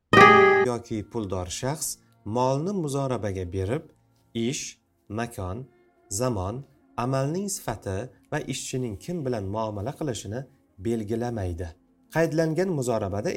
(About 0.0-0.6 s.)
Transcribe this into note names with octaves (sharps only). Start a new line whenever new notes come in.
G4 G#4 D#5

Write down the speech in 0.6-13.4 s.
yoki puldor shaxs molni muzorabaga berib ish makon zamon amalning sifati va ishchining kim bilan muomala qilishini belgilamaydi. Qaydlangan muzorabada